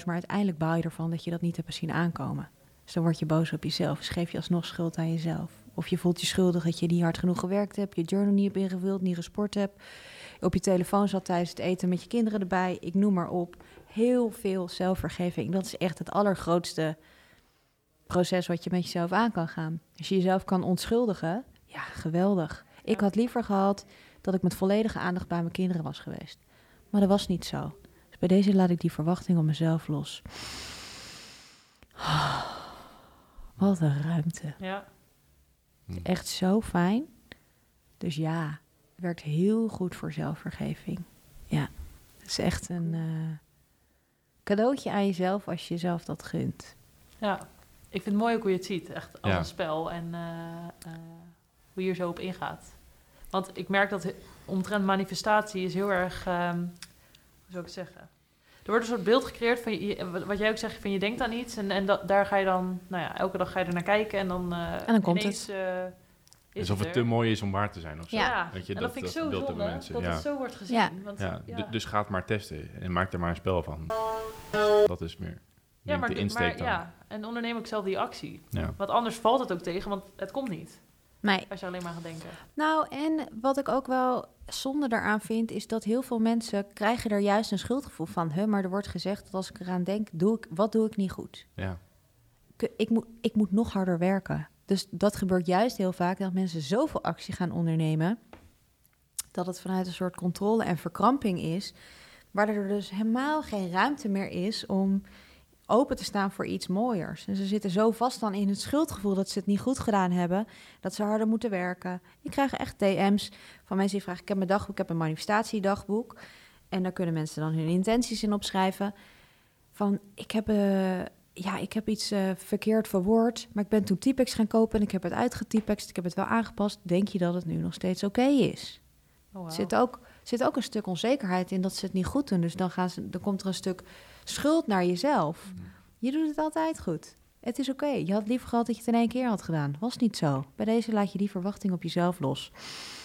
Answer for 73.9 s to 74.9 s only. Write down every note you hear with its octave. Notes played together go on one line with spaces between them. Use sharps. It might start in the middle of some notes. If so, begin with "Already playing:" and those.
Already playing: A3
G#3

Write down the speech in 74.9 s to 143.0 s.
Dat is meer ja, maar, de de- insteek maar dan. ja, en onderneem ook zelf die actie. Ja. Want anders valt het ook tegen, want het komt niet. Nee. Als je alleen maar gaat denken. Nou, en wat ik ook wel zonde daaraan vind, is dat heel veel mensen krijgen er juist een schuldgevoel van. Huh, maar er wordt gezegd dat als ik eraan denk, doe ik, wat doe ik niet goed? Ja. Ik, ik, moet, ik moet nog harder werken. Dus dat gebeurt juist heel vaak, dat mensen zoveel actie gaan ondernemen, dat het vanuit een soort controle en verkramping is, waardoor er dus helemaal geen ruimte meer is om open te staan voor iets mooiers. En ze zitten zo vast dan in het schuldgevoel dat ze het niet goed gedaan hebben, dat ze harder moeten werken. Ik krijg echt DM's van mensen die vragen: Ik heb mijn dagboek, ik heb een manifestatiedagboek. En daar kunnen mensen dan hun intenties in opschrijven. Van, ik heb, eh, ja, ik heb iets eh, verkeerd verwoord, maar ik ben toen Typex gaan kopen en ik heb het uitgetypext, ik heb het wel aangepast. Denk je dat het nu nog steeds oké is? Oh. Er zit ook, zit ook een stuk onzekerheid in dat ze het niet goed doen. Dus dan, gaan ze, dan komt er een stuk schuld naar jezelf. Je doet het altijd goed. Het is oké. Je had liever gehad dat je het in één keer had gedaan. Was niet zo. Bij deze laat je die verwachting op jezelf los.